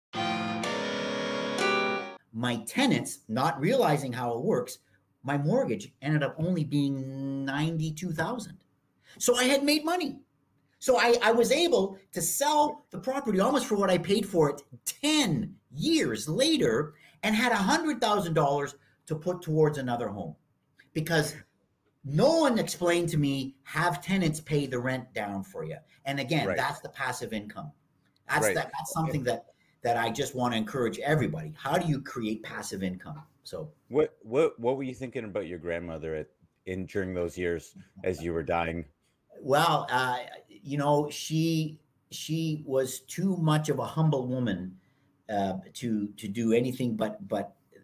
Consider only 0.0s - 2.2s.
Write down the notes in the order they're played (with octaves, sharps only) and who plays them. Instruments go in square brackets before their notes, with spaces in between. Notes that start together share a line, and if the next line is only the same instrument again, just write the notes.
[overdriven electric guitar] A2 F3 [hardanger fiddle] F4 G5
[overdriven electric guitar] G#3 B3 [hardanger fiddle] C#4 A#4 [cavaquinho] D5
[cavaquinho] F#4 G4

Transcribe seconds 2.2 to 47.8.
my tenants not realizing how it works my mortgage ended up only being 92000 so i had made money. So I, I was able to sell the property almost for what i paid for it 10 years later and had $100000 to put towards another home because no one explained to me have tenants pay the rent down for you. And again, right. that's the passive income. That's right. that, that's something that that I just want to encourage everybody. How do you create passive income? So what what what were you thinking about your grandmother at in during those years as you were dying? Well, uh, you know, she she was too much of a humble woman uh, to to do anything but but